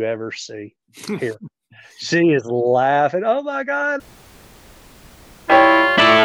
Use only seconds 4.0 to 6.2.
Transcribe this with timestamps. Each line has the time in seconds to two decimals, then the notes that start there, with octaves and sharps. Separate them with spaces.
5.50 G3 E4 F4 C#5
5.98 A#2 E4 A4 D5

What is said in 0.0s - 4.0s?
ever see here. she is laughing. Oh my God,